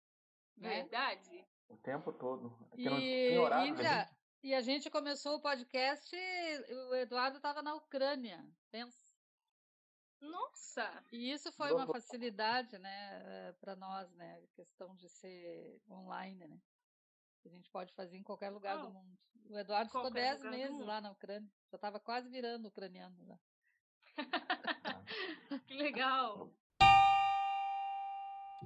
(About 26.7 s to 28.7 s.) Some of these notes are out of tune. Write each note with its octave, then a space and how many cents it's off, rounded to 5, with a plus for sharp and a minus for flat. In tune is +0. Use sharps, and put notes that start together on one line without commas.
G5 +10 A#5 -10 D6 +40